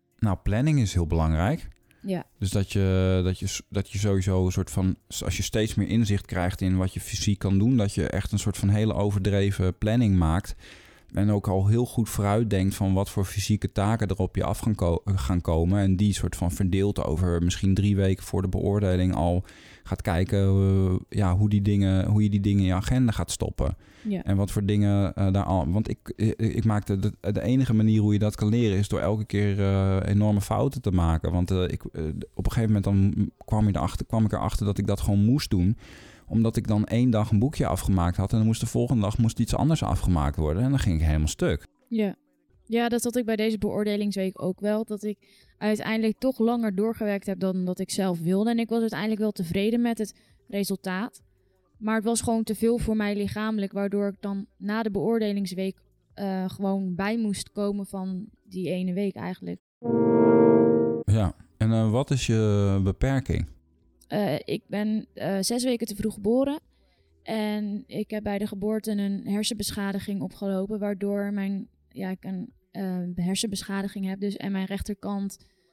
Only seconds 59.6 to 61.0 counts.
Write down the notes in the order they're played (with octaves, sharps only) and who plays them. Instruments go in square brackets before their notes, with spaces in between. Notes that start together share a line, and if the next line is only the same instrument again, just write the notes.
[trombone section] A2 C3 D#3 A#3